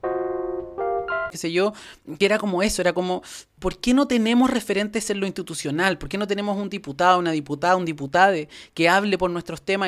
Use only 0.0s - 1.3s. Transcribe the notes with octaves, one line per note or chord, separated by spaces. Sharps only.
F4 F#4 C5 D#5
G4 A#4 F5
E5 C6 F6